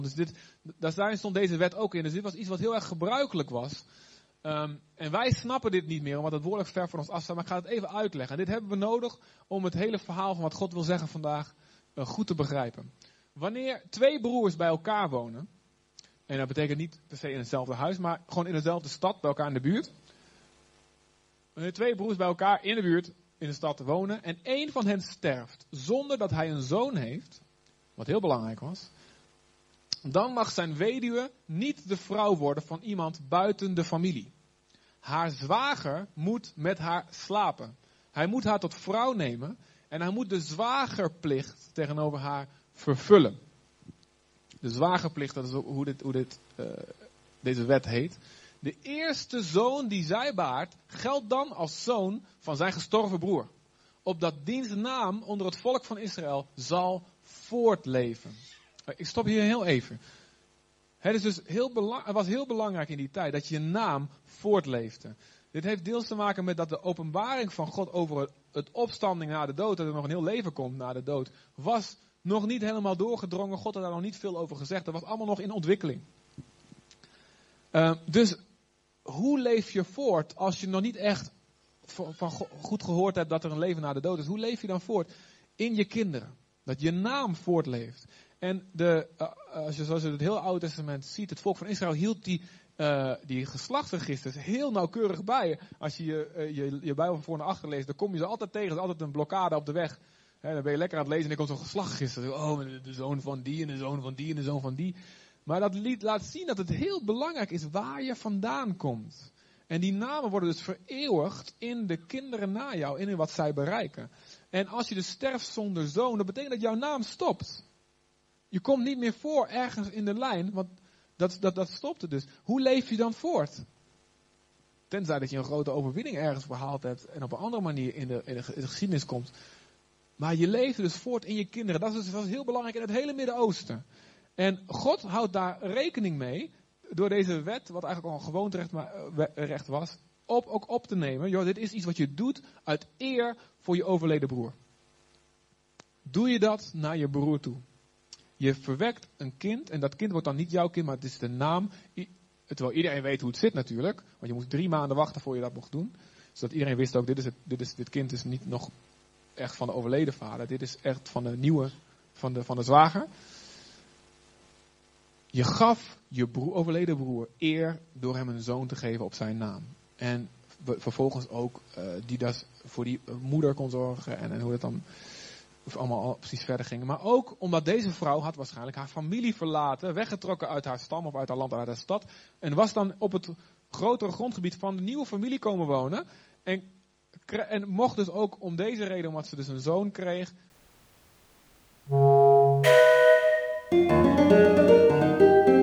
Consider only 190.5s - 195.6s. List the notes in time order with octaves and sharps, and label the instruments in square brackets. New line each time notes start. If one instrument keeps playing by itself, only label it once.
[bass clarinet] C#3
[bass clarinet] B4 [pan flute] D#5
[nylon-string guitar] F4
D#2
C#4
D4
G#3
D#5
D4
A#4
D3
D#4
G4
C4